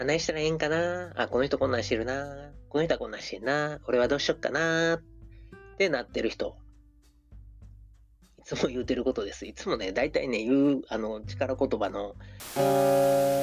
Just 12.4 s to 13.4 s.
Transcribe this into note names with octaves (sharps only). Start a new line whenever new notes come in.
C#3 G3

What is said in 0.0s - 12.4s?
あないしたらええんかな？あ、この人こんなんしてるなこの人はこんなんしてんな俺はどうしよっかな？ってなってる人。いつも言うてることです。いつもね、大体ね、言う、あの、力言葉の